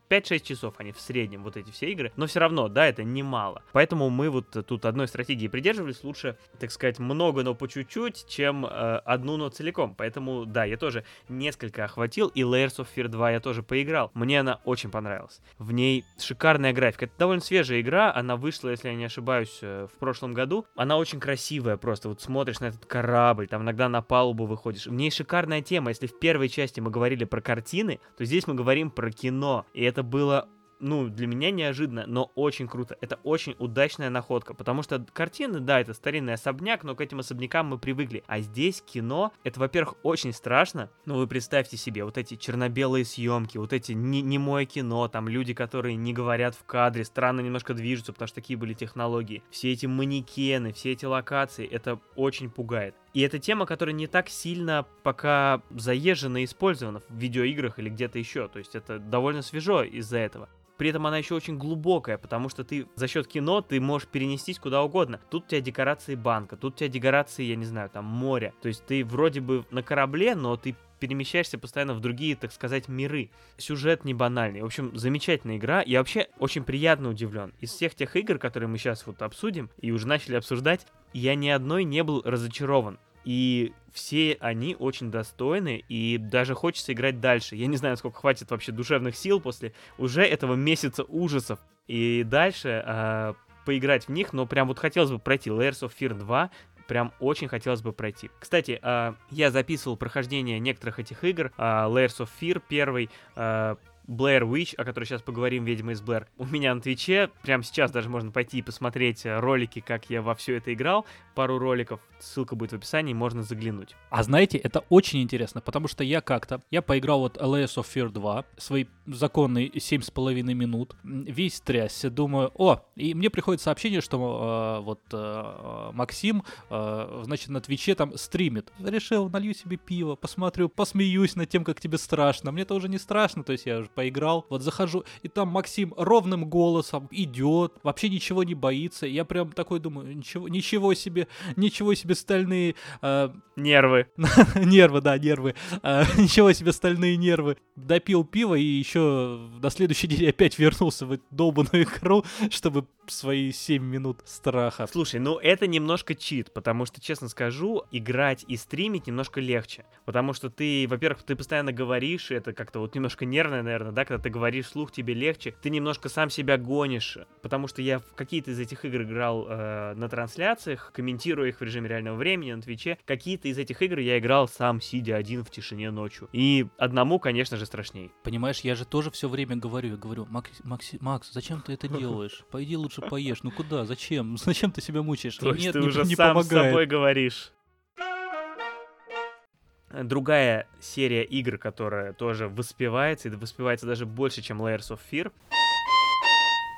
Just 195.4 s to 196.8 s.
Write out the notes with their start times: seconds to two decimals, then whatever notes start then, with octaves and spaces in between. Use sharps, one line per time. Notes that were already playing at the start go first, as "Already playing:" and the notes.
195.52 A#5
195.88 C6
196.24 A#5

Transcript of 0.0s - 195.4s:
5-6 часов они в среднем, вот эти все игры. Но все равно, да, это немало. Поэтому мы вот тут одной стратегии придерживались. Лучше, так сказать, много, но по чуть-чуть, чем э, одну, но целиком. Поэтому, да, я тоже несколько охватил. И Layers of Fear 2 я тоже поиграл. Мне она очень понравилась. В ней шикарная графика. Это довольно свежая игра. Она вышла, если я не ошибаюсь, э, в прошлом году. Она очень красивая просто. Вот смотришь на этот корабль, там иногда на палубу выходишь. В ней шикарная тема. Если в первой части мы говорили про картины, то здесь мы говорим про кино. И это было ну, для меня неожиданно, но очень круто. Это очень удачная находка, потому что картины, да, это старинный особняк, но к этим особнякам мы привыкли. А здесь кино, это, во-первых, очень страшно. Ну, вы представьте себе, вот эти черно-белые съемки, вот эти не немое кино, там люди, которые не говорят в кадре, странно немножко движутся, потому что такие были технологии. Все эти манекены, все эти локации, это очень пугает. И это тема, которая не так сильно пока заезжена и использована в видеоиграх или где-то еще. То есть это довольно свежо из-за этого. При этом она еще очень глубокая, потому что ты за счет кино ты можешь перенестись куда угодно. Тут у тебя декорации банка, тут у тебя декорации, я не знаю, там моря. То есть ты вроде бы на корабле, но ты перемещаешься постоянно в другие, так сказать, миры. Сюжет не банальный. В общем, замечательная игра. Я вообще очень приятно удивлен. Из всех тех игр, которые мы сейчас вот обсудим и уже начали обсуждать, я ни одной не был разочарован. И все они очень достойны, и даже хочется играть дальше. Я не знаю, сколько хватит вообще душевных сил после уже этого месяца ужасов. И дальше э, поиграть в них, но прям вот хотелось бы пройти Layers of Fear 2, прям очень хотелось бы пройти. Кстати, э, я записывал прохождение некоторых этих игр. Э, Layers of Fear первый, Blair Witch, о которой сейчас поговорим, «Ведьма из Блэр». У меня на Твиче, прямо сейчас даже можно пойти и посмотреть э, ролики, как я во все это играл. Пару роликов, ссылка будет в описании, можно заглянуть. А знаете, это очень интересно, потому что я как-то, я поиграл вот LAS of Fear 2, свои законные 7,5 минут, весь трясся, думаю, о, и мне приходит сообщение, что э, вот э, Максим, э, значит, на Твиче там стримит. Решил, налью себе пиво, посмотрю, посмеюсь над тем, как тебе страшно. Мне-то уже не страшно, то есть я уже поиграл. Вот захожу, и там Максим ровным голосом идет, вообще ничего не боится. Я прям такой думаю, ничего, ничего себе, ничего себе стальные... Э, нервы. нервы, да, нервы. Э, ничего себе стальные нервы. Допил пиво и еще на следующий день опять вернулся в эту долбанную игру, чтобы свои 7 минут страха. Слушай, ну это немножко чит, потому что, честно скажу, играть и стримить немножко легче. Потому что ты, во-первых, ты постоянно говоришь, это как-то вот немножко нервное, наверное, наверное, да, когда ты говоришь слух, тебе легче, ты немножко сам себя гонишь, потому что я в какие-то из этих игр играл э, на трансляциях, комментируя их в режиме реального времени на Твиче, какие-то из этих игр я играл сам, сидя один в тишине ночью. И одному, конечно же, страшней. Понимаешь, я же тоже все время говорю, я говорю, Макс, Макс, Макс зачем ты это делаешь? Пойди лучше поешь, ну куда, зачем? Зачем ты себя мучаешь? То есть Нет, ты не, уже не сам помогает. с собой говоришь. Другая серия игр, которая тоже воспевается, и воспевается даже больше, чем Layers of Fear.